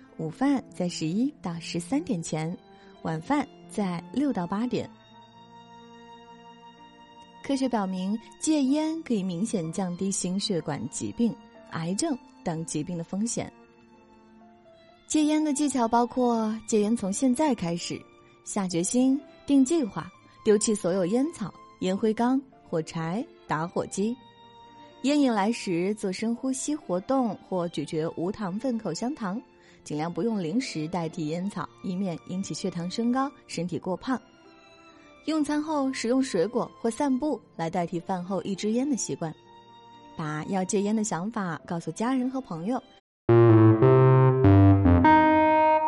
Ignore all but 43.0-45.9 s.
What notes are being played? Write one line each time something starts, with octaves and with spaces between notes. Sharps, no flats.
A#2
A2
C3
G2
F2
D#4